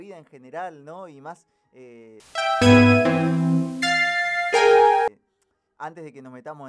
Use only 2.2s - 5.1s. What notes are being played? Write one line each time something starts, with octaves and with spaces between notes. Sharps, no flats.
E5 G5
G#2 B3 E5 G#6 D#7
E3 C4
F5 A6 C7
G#4 A#4 G5 G#5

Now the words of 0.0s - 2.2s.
vida en general, ¿no? Y más